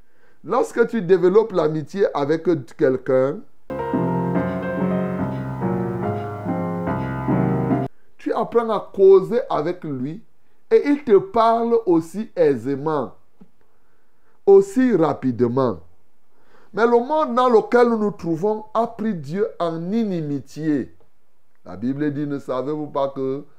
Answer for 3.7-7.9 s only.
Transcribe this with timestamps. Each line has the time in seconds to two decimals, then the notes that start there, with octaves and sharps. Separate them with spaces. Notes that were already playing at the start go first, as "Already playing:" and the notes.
Already playing: C#2 C5
3.79 A#4
3.93 C3 F3
4.07 A#4
4.35 F#2 C5
4.63 C5
4.77 C#3 F#3
4.91 D#5
5.19 C2
5.61 A#2 F#3 A#3
6.03 G#2 F5
6.45 F3 C4
6.87 C2
7.28 C3 D#3 F#3 A#3
7.70 C3 F5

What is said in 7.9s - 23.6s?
tu apprends à causer avec lui et il te parle aussi aisément, aussi rapidement. Mais le monde dans lequel nous nous trouvons a pris Dieu en inimitié. La Bible dit, ne savez-vous pas que